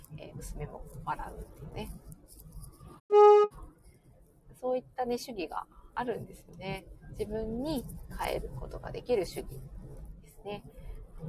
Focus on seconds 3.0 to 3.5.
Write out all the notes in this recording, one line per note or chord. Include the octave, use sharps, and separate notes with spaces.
G#4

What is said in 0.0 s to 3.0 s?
えー、娘も笑うっていうね。